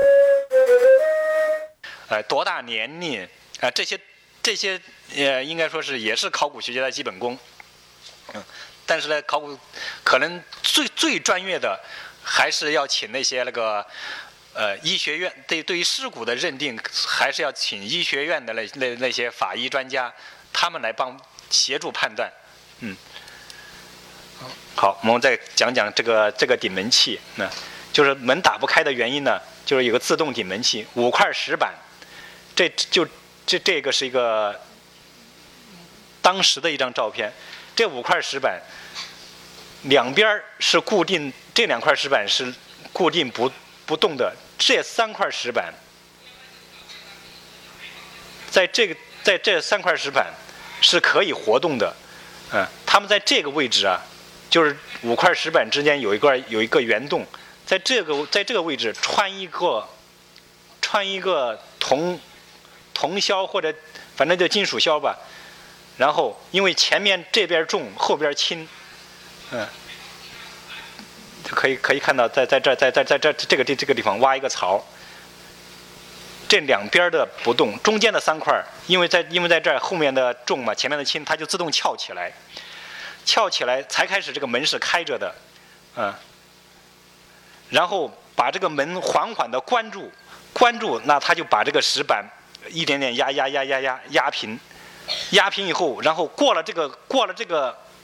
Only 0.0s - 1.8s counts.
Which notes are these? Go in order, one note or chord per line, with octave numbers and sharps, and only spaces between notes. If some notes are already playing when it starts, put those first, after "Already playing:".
Already playing: C#5
C5
B4
B4
C5
D#5